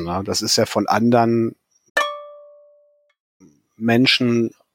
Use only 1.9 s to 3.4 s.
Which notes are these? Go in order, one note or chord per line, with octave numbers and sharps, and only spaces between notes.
D5 C#6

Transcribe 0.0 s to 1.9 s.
Ne? Das ist ja von anderen